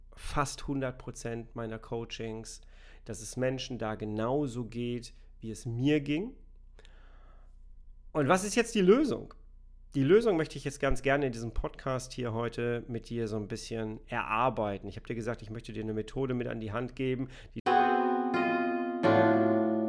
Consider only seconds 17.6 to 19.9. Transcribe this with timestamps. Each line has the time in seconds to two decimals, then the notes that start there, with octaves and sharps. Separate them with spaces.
17.66 B3 C4 F#4 G#4
18.34 F4 D#5
19.03 A2 D4 F4 F#4